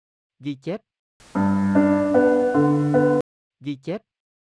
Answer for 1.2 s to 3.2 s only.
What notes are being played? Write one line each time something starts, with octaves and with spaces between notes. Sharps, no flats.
G2
D4
B3
D3
B3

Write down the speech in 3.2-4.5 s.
Ghi chép.